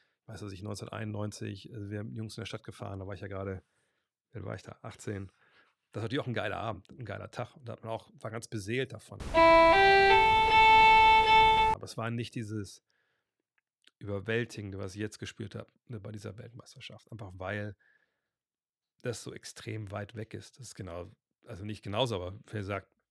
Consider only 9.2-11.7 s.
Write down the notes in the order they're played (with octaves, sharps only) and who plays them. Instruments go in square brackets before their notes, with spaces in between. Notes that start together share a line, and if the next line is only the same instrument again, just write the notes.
[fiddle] E4
G4
A4
A4
A4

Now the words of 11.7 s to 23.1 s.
Aber es war nicht dieses Überwältigende, was ich jetzt gespürt habe ne, bei dieser Weltmeisterschaft. Einfach weil das so extrem weit weg ist. Das ist genau, also nicht genauso, aber wer sagt,